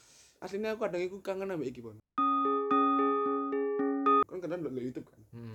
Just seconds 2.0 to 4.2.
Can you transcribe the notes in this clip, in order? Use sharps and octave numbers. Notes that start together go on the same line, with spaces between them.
C#4 D#6
G#4
C#4 D#6
G#4
C#4
G#4
C#4
G#4 D#6